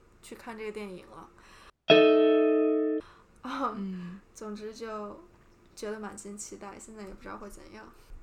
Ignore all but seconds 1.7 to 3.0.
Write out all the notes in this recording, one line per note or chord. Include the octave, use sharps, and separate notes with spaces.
D#4 A4 D#5 E5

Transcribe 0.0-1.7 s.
去看这个电影了。